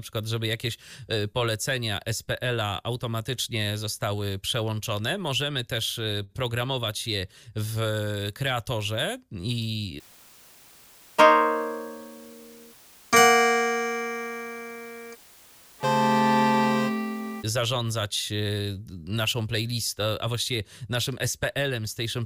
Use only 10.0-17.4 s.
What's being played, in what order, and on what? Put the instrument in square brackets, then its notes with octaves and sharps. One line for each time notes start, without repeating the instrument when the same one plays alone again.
[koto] A#3 D#4 A#4 C5 C#5 D#5
[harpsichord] A#3 F#5
[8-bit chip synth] C#3 C5 C6 [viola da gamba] A3 C4 G4 [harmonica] A5